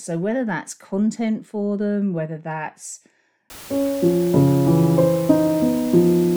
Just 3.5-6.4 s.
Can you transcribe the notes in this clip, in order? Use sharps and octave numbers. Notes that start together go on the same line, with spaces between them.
C#4
F3
C#3
E3
C5
D#4
B3
F3